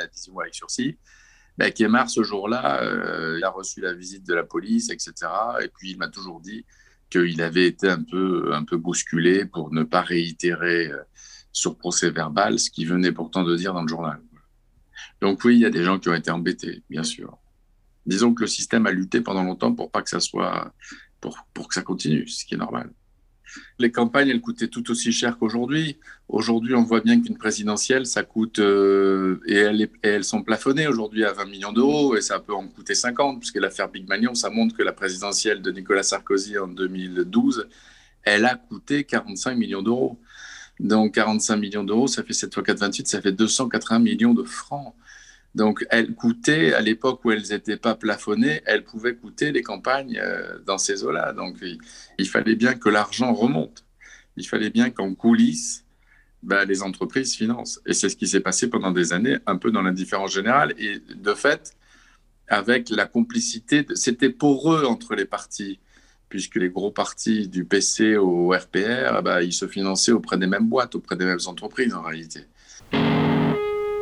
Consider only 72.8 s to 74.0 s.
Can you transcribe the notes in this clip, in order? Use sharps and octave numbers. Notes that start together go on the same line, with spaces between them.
D#3 F#3 A#3 C#4 G#4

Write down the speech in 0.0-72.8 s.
à 18 mois avec sursis. Ben, Kemar, ce jour-là, euh, il a reçu la visite de la police, etc. Et puis, il m'a toujours dit qu'il avait été un peu, un peu bousculé pour ne pas réitérer euh, sur procès verbal ce qu'il venait pourtant de dire dans le journal. Donc oui, il y a des gens qui ont été embêtés, bien sûr. Disons que le système a lutté pendant longtemps pour pas que ça soit, pour, pour que ça continue, ce qui est normal. Les campagnes, elles coûtaient tout aussi cher qu'aujourd'hui. Aujourd'hui, on voit bien qu'une présidentielle, ça coûte, euh, et, elles, sont plafonnées aujourd'hui à 20 millions d'euros, et ça peut en coûter 50, puisque l'affaire Big Magnon, ça montre que la présidentielle de Nicolas Sarkozy en 2012, elle a coûté 45 millions d'euros. Donc 45 millions d'euros, ça fait 7 fois 4, 28, ça fait 280 millions de francs. Donc, elles coûtaient, à l'époque où elles n'étaient pas plafonnées, elles pouvaient coûter les campagnes euh, dans ces eaux-là. Donc, il, fallait bien que l'argent remonte. Il fallait bien qu'en coulisses, bah, les entreprises financent. Et c'est ce qui s'est passé pendant des années, un peu dans l'indifférence générale. Et de fait, avec la complicité, c'était poreux entre les partis, puisque les gros partis du PC au RPR, bah, ils se finançaient auprès des mêmes boîtes, auprès des mêmes entreprises en réalité.